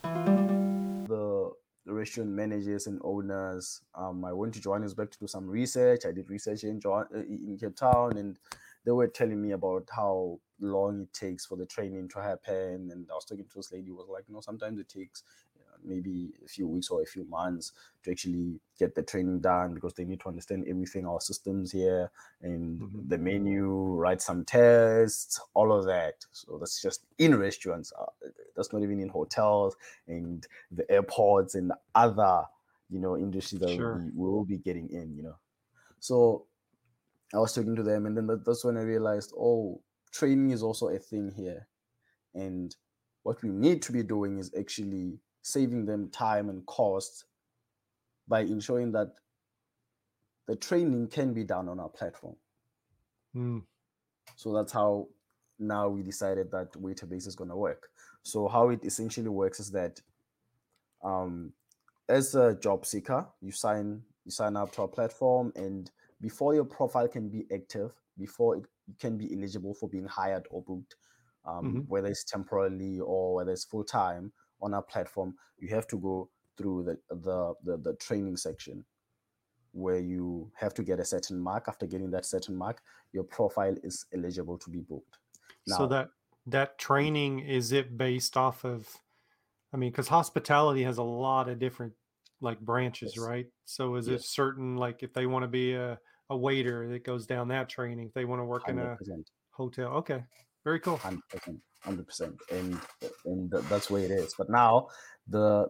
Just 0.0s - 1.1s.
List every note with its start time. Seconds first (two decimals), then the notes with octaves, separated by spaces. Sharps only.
0.04 E3
0.15 F4
0.26 G3
0.37 G3
0.49 G3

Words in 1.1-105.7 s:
the restaurant managers and owners. Um, I went to Johannesburg to do some research. I did research in, uh, in Cape Town, and they were telling me about how long it takes for the training to happen. And I was talking to this lady who was like, you know, sometimes it takes maybe a few weeks or a few months to actually get the training done because they need to understand everything, our systems here and mm-hmm. the menu, write some tests, all of that. So that's just in restaurants. Uh, that's not even in hotels and the airports and other, you know, industries that sure. we will be getting in, you know. So I was talking to them, and then that's when I realized, oh, training is also a thing here. And what we need to be doing is actually saving them time and cost by ensuring that the training can be done on our platform. Mm. So that's how now we decided that Waiterbase is going to work. So how it essentially works is that um, as a job seeker, you sign you sign up to our platform, and before your profile can be active, before it can be eligible for being hired or booked, um, mm-hmm. whether it's temporarily or whether it's full time on our platform, you have to go through the, the the, the training section where you have to get a certain mark. After getting that certain mark, your profile is eligible to be booked. Now, so that that training is it based off of? I mean, because hospitality has a lot of different like branches, yes. right? So is yes. it certain like if they want to be a a waiter that goes down that training. If they want to work 100%. in a hotel. Okay. Very cool. 100%. 100%. And, and that's where it is. But now the,